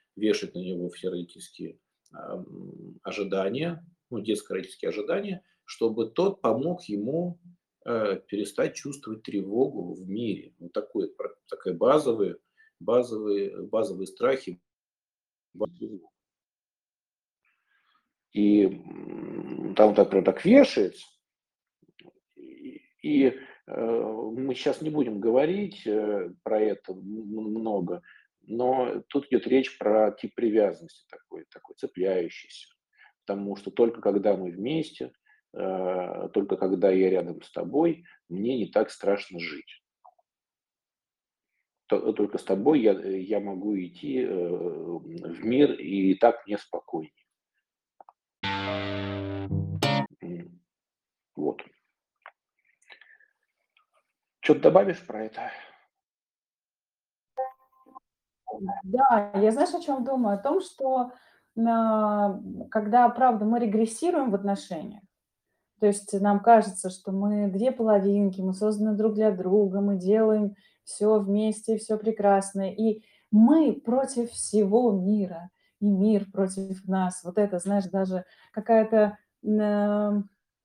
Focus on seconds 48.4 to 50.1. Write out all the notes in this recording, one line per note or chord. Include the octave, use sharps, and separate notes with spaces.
G2 A5
D#5
G2 D#3
C#3 G#3 D4 A#5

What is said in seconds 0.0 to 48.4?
вешать на него все родительские ожидания, ну, детско-родительские ожидания, чтобы тот помог ему э, перестать чувствовать тревогу в мире. Вот такой, такие базовые, базовые, базовые страхи. И там так, так вешается. И, и э, мы сейчас не будем говорить э, про это много, но тут идет речь про тип привязанности такой, такой цепляющийся. потому что только когда мы вместе, э, только когда я рядом с тобой, мне не так страшно жить. Только с тобой я, я могу идти э, в мир, и так мне спокойнее.